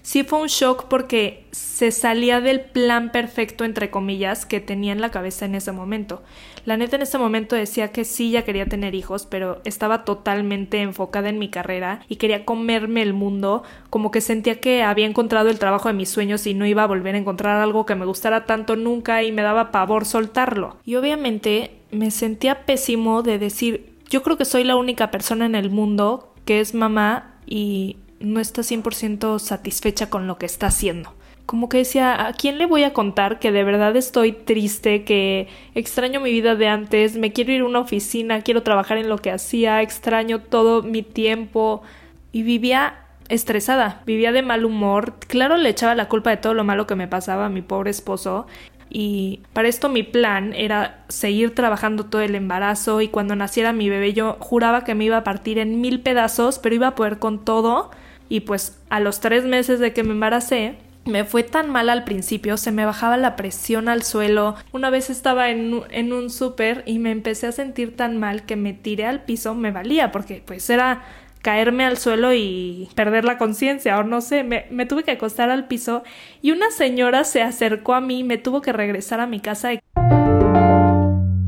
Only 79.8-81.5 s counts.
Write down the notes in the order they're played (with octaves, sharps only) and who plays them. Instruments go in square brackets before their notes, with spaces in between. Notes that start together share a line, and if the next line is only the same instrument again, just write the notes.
[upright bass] B2 [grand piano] F4
[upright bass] A2 [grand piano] D4
[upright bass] F#2 [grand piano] A4
[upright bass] F#2 [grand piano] G#3
[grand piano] F4
D4